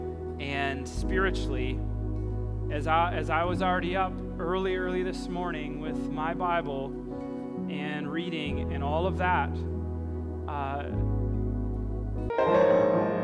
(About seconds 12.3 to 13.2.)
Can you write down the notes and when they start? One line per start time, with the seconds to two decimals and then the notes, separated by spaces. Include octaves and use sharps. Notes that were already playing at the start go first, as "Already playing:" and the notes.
Already playing: A#4
12.38 C5
12.46 G#2 F3
12.54 C#5
12.70 A#1
12.94 G#2 F3